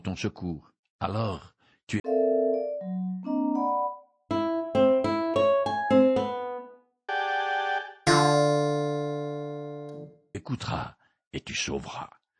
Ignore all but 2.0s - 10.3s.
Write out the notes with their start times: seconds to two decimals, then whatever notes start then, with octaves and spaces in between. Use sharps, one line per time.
2.04 C4 A4 A#4 D5 E5 F5
2.54 D5
2.81 F#3
3.23 A#3 C4 D4 D#5 A#5
3.55 D5 F#5 B5
4.31 E4
4.75 C4
5.04 E4
5.36 C#5
5.66 G#5
5.90 C4
6.16 B3
7.09 G4 G#4 D5 F#5 G5 A5
8.07 D3 F4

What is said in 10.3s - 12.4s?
écouteras et tu sauveras.